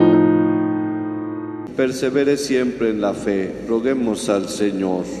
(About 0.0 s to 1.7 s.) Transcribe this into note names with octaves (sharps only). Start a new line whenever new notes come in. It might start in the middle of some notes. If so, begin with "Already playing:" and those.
Already playing: A2 F3 D#4
D#4